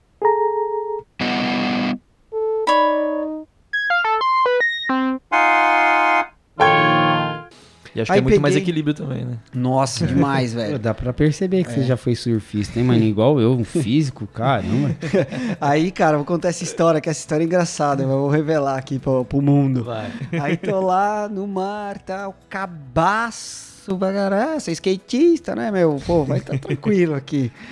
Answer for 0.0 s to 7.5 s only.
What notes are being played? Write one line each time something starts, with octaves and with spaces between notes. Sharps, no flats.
G#4 A4 A#5
G3 B3 E4 D#5 F#5
A4
D#4 C#5 D5 B5
G#6
F5
A4
C6
B4
A#6
C4
D#4 F4 F5 F#5 G#5 C6
A#1 D#3 F4 A4 C#5 G5 G#6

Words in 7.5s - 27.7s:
E acho Aí que é muito mais peguei- equilíbrio também, né? Nossa, demais, velho. Dá pra perceber que É. você já foi surfista, hein, mano? Igual eu, um físico, caramba. Aí, cara, eu vou contar essa história, que essa história é engraçada, eu vou revelar aqui pro, pro mundo. Vai. Aí tô lá no mar, tal, cabaço pra caralho, você é skatista, né, meu? Pô, vai tá tranquilo aqui.